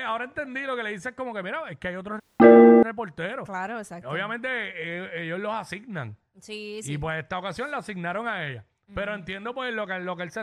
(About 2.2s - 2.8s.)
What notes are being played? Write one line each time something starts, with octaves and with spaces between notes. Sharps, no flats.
A#3 F4 A#4 D5